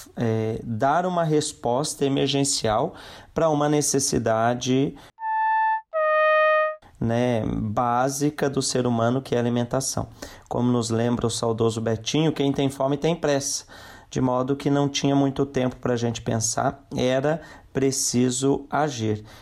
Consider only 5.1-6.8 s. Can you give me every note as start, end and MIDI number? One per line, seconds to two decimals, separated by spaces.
5.20 5.76 81
5.95 6.74 75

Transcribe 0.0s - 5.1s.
é, dar uma resposta emergencial para uma necessidade